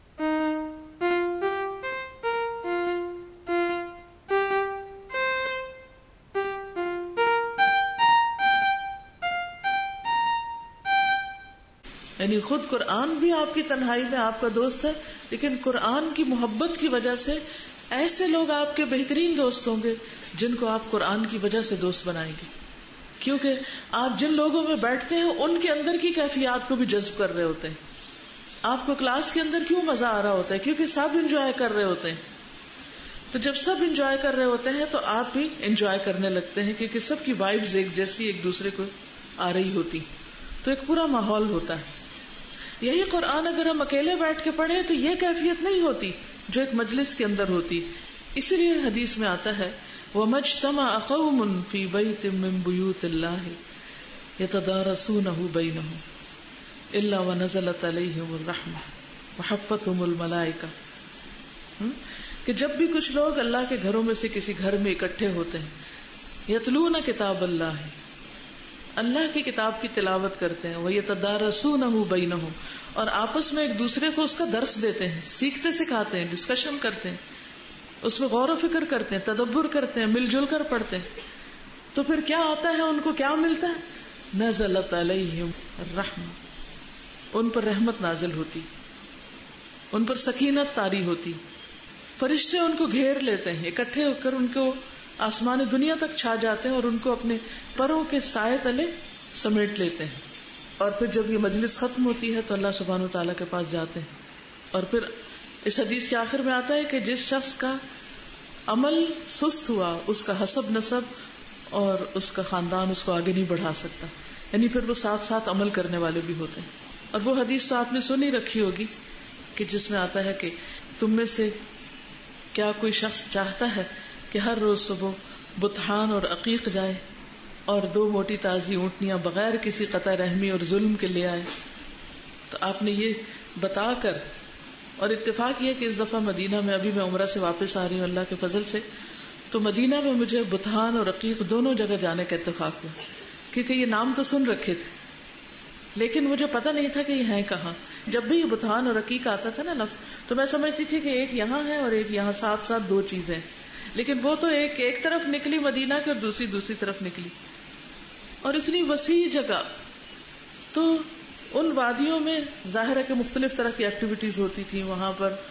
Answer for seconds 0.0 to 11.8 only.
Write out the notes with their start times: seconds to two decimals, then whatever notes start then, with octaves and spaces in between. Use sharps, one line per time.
0.19 D#4
1.01 F4
1.42 G4
1.83 C5
2.25 A#4
2.65 F4
3.48 F4
4.30 G4
5.12 C5
6.35 G4
6.76 F4
7.18 A#4
7.59 G5
7.99 A#5
8.40 G5
9.23 F5
9.64 G5
10.05 A#5
10.87 G5